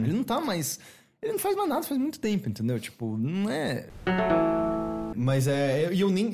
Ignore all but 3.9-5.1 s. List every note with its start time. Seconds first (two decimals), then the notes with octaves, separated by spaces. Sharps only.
4.07 F#3
4.18 A3
4.30 E3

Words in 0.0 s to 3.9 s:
Ele não tá mais. Ele não faz mais nada faz muito tempo, entendeu? Tipo, não é.